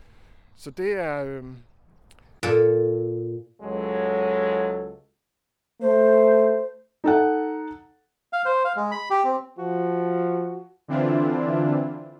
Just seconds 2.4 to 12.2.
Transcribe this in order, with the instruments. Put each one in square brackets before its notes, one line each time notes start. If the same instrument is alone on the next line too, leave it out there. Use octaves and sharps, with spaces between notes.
[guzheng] A#2 A4
[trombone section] C#2 F#3 G#3 A4
[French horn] A3 [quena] C5
[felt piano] D#4 A4 F#5
[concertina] F5
C5
F5
G#3
B5
G4
C4
[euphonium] F3 [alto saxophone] F#4
[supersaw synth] D3 E3 C4 D4 E4 F4